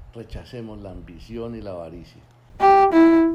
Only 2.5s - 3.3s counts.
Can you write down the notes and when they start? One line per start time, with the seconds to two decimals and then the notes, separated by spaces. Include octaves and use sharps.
2.60 G4
2.93 E4